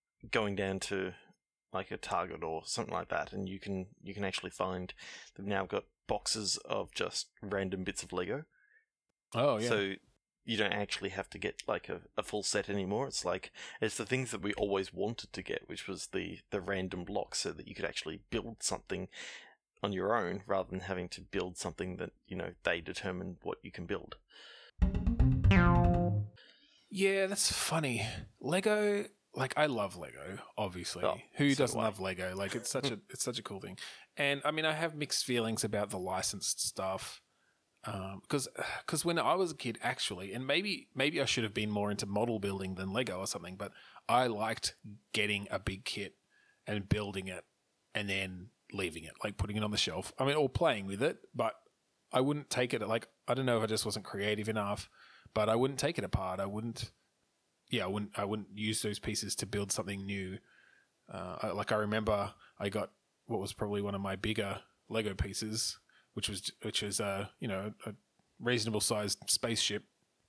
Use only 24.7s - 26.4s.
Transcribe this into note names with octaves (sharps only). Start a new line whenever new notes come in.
G3
G#3
A#3
C3
F2
G2
G3
A#2 F3
C3
A#2
G2
G#2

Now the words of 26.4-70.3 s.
Yeah, that's funny. Lego, like I love Lego. Obviously, Oh, who so doesn't do love Lego? Like it's such a it's such a cool thing. And I mean, I have mixed feelings about the licensed stuff. Um, because because when I was a kid, actually, and maybe maybe I should have been more into model building than Lego or something, but I liked getting a big kit and building it and then leaving it, like putting it on the shelf. I mean, or playing with it, but I wouldn't take it. Like I don't know if I just wasn't creative enough, but I wouldn't take it apart. I wouldn't. Yeah, I wouldn't. I wouldn't use those pieces to build something new. Uh, I- like I remember, I got what was probably one of my bigger Lego pieces, which was which was uh, you know a reasonable sized spaceship.